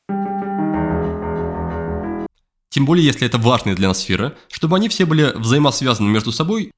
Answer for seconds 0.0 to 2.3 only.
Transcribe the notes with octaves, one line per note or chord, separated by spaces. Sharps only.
G3
G3
G3
D#3
E2
E1
E1
E2
E1
E2
E2
E1
E4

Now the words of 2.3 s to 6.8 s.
тем более если это важные для нас сферы, чтобы они все были взаимосвязаны между собой